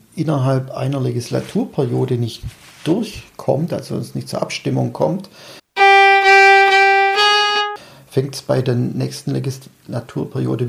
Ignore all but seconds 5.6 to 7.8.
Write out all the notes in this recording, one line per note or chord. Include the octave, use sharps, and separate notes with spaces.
G4
G4
G4
G#4